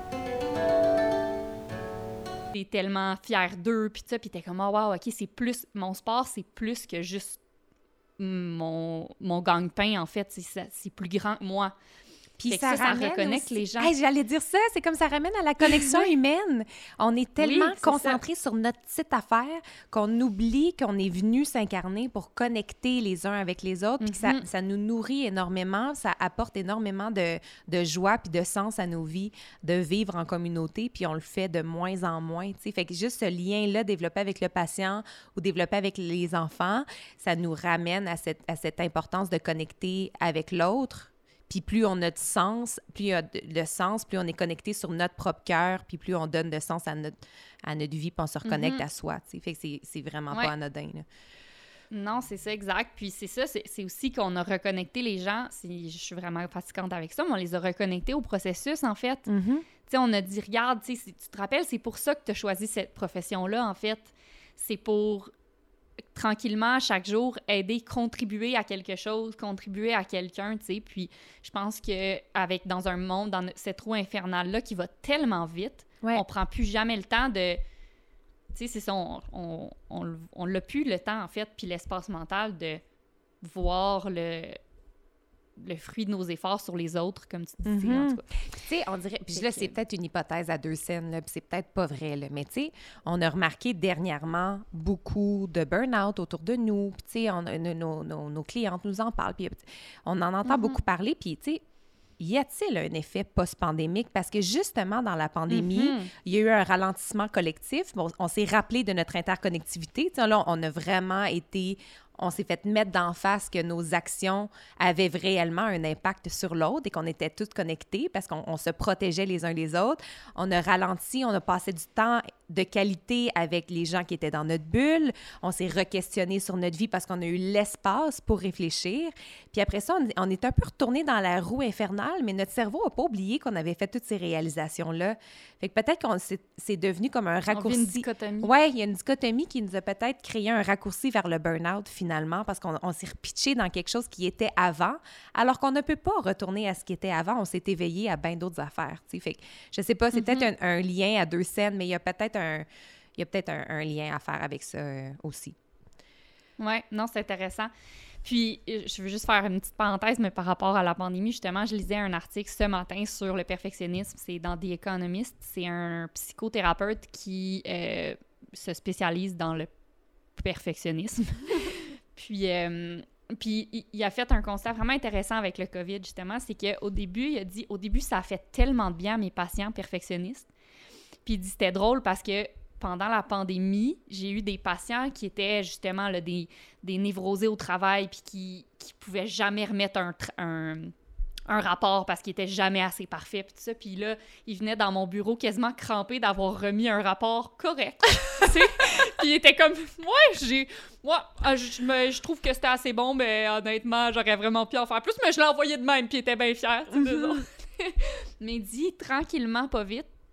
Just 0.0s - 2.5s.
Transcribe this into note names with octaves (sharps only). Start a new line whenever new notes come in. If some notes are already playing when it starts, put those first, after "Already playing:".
Already playing: F#2 F#4
C4
B3
D4
A2 G3 E4
F#4
G4
A4
G4
A2 F#3
F#4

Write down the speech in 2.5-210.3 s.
tellement fier d'eux. Puis ça, puis comme, oh, wow, OK, c'est plus... Mon sport, c'est plus que juste mon, mon gagne-pain, en fait. C'est plus grand que moi. Puis ça, ça ramène reconnecte aussi- les gens. Hey, J'allais dire ça, c'est comme ça ramène à la connexion humaine. On est tellement Oui, concentré sur notre petite affaire qu'on oublie qu'on est venu s'incarner pour connecter les uns avec les autres, puis que ça, Mhm. ça nous nourrit énormément, ça apporte énormément de, de joie puis de sens à nos vies de vivre en communauté, puis on le fait de moins en moins. tu sais. Fait que juste ce lien-là développé avec le patient ou développé avec les enfants, ça nous ramène à cette, à cette importance de connecter avec l'autre. Puis plus on a de sens, plus il y a de, sens, plus on est connecté sur notre propre cœur, puis plus on donne de sens à notre, à notre vie, puis on se reconnecte Mhm. à soi. tu sais. Fait que c'est- c'est vraiment Ouais. pas anodin. là. Non, c'est ça, exact. Puis c'est ça, c'est c'est aussi qu'on a reconnecté les gens. Je suis vraiment fatigante avec ça, mais on les a reconnectés au processus, en fait. Tu sais, on a dit, regarde, tu te rappelles, c'est pour ça que tu as choisi cette profession-là, en fait. C'est pour tranquillement, chaque jour, aider, contribuer à quelque chose, contribuer à quelqu'un, tu sais. Puis je pense que avec dans un monde, dans cette roue infernale-là qui va tellement vite, Ouais. on prend plus jamais le temps de... Tu sais, c'est ça, on, on, on, on l'a plus le temps, en fait, puis l'espace mental de voir le, le fruit de nos efforts sur les autres, comme tu disais, en Mhm. tout cas. Tu sais, on dirait. Puis là, c'est peut-être une hypothèse à deux scènes, là, puis c'est peut-être pas vrai, là. Mais tu sais, on a remarqué dernièrement beaucoup de burn-out autour de nous. Puis tu sais, on nos, nos- clientes nous en parlent. Puis on en entend Mhm. beaucoup parler. Puis tu sais, y a-t-il un effet post-pandémique? Parce que justement, dans la pandémie, Mhm. il y a eu un ralentissement collectif. Bon, on s'est rappelé de notre interconnectivité. Là, on a vraiment été... On s'est fait mettre d'en face que nos actions avaient réellement un impact sur l'autre et qu'on était tous connectés parce qu'on on se protégeait les uns les autres. On a ralenti, on a passé du temps de qualité avec les gens qui étaient dans notre bulle. On s'est re-questionné sur notre vie parce qu'on a eu l'espace pour réfléchir. Puis après ça, on, on est un peu retourné dans la roue infernale, mais notre cerveau n'a pas oublié qu'on avait fait toutes ces réalisations-là. Fait que peut-être qu'on s'est- c'est devenu comme un On vit une raccourci. dichotomie. Oui, il y a une dichotomie qui nous a peut-être créé un raccourci vers le burn-out finalement, parce qu'on on s'est repitché dans quelque chose qui était avant, alors qu'on ne peut pas retourner à ce qui était avant. On s'est éveillé à bien d'autres affaires. Fait que, je sais pas, c'est peut-être un, un lien à deux scènes, mais il y a peut-être un, il y a peut-être un, lien à faire avec ça euh, aussi. Oui, non, c'est intéressant. Puis, euh, je veux juste faire une petite parenthèse, mais par rapport à la pandémie, justement, je lisais un article ce matin sur le perfectionnisme. C'est dans The Economist. C'est un psychothérapeute qui euh, se spécialise dans le perfectionnisme. puis, puis, il a fait un constat vraiment intéressant avec le COVID, justement. C'est qu'au début, il a dit au début, ça a fait tellement de bien à mes patients perfectionnistes. Puis, il dit c'était drôle parce que pendant la pandémie, j'ai eu des patients qui étaient justement là, des, des névrosés au travail puis qui, qui pouvaient jamais remettre un, un, un rapport parce qu'il était jamais assez parfait puis tout ça. Puis là, il venait dans mon bureau quasiment crampé d'avoir remis un rapport correct. puis il était comme, ouais, j'ai, moi, ah, je, je me- je trouve que c'était assez bon, mais honnêtement, j'aurais vraiment pu en faire plus, mais je l'ai envoyé de même puis il était bien fier. ça. mais dit tranquillement, pas vite,